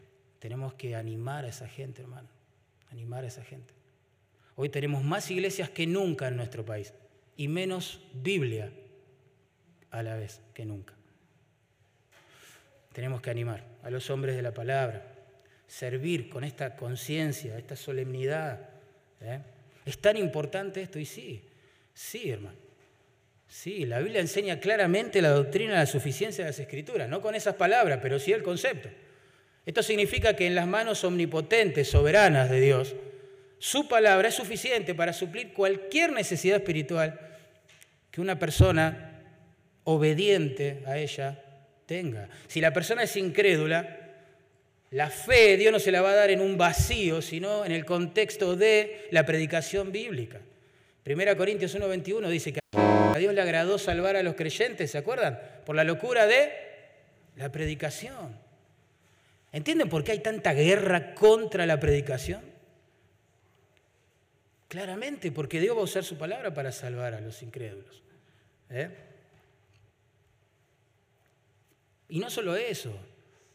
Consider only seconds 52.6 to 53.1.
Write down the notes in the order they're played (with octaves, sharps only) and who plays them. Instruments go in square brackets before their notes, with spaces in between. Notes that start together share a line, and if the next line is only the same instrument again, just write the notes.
[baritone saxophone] G#2 [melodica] F#3 A3 E4